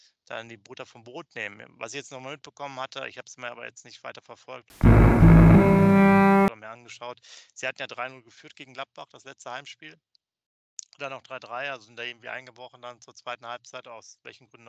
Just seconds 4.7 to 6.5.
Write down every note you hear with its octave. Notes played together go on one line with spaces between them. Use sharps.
G#1 A#2
G#1 E3
G3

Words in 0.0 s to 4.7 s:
dann die Butter vom Brot nehmen. Was ich jetzt nochmal mitbekommen hatte, ich habe es mir aber jetzt nicht weiter verfolgt